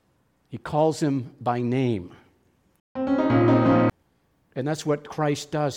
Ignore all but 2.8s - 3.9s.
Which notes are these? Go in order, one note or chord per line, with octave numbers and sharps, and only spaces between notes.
C4
C#4
D#4
A#2 C#4 F4
C4 D#4
F3 C#4 F4